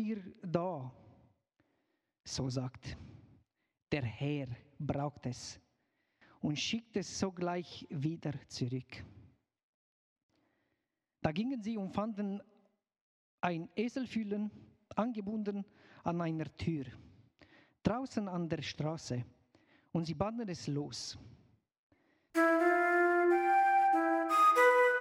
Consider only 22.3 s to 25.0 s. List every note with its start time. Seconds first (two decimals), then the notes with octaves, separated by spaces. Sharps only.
22.35 E4
22.59 F4
23.31 G5
23.93 E4
24.29 D#6
24.56 B4